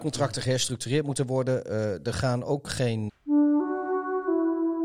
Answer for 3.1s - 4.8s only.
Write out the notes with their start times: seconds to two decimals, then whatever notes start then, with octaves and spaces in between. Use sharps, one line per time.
3.27 D4
3.60 F#4
4.28 E4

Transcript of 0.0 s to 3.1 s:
contracten geherstructureerd moeten worden. Eh, er gaan ook geen...